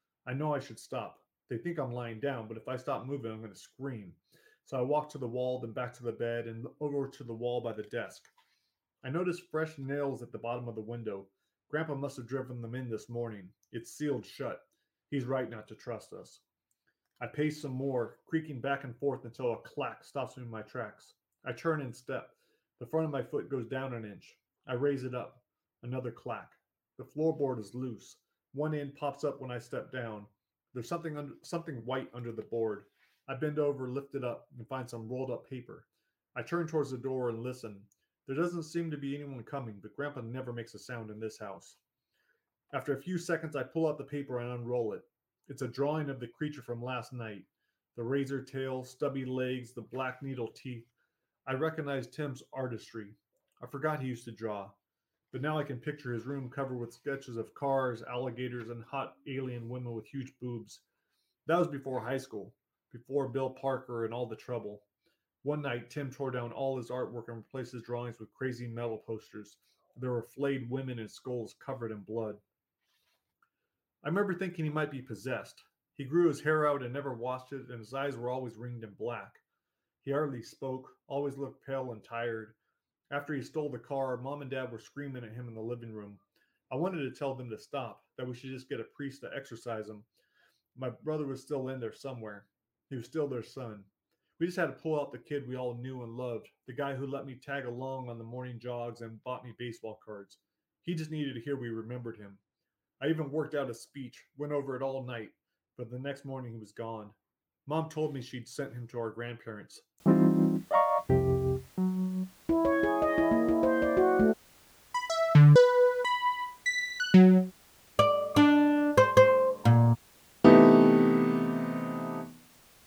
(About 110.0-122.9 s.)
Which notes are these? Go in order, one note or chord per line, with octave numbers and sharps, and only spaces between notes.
E3 G3 C4 D#4 F4
D5 D#5 F5 A#5 C#6
C2 F2 C3 G4
F#3
E4
C#5
G#4
D#5
E4
A#3
E4
C5
D5
F#4
A3
B5
E5
D3
B4
B5
B6
F#6
F#3
D5
D4
C5
C5
A#2
C3 E3 A3 B3 D#4 G4